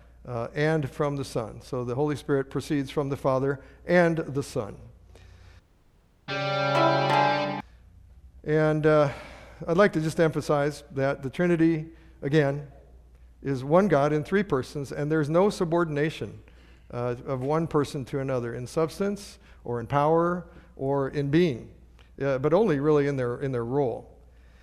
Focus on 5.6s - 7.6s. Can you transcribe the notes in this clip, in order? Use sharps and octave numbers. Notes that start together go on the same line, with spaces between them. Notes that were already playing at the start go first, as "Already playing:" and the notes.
C#3 G3
E4 F#4 E5
D3 G3 G#4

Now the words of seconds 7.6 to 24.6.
And uh, I'd like to just emphasize that the Trinity, again, is one God in three persons, and there's no subordination uh, of one person to another in substance or in power or in being uh, but only really in their, in their role.